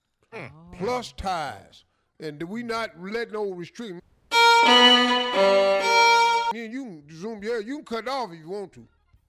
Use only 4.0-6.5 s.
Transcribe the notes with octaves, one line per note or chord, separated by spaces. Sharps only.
A#4
B3
G3
A#4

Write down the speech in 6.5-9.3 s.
Then you can zoom. Yeah, you can cut off if you want to.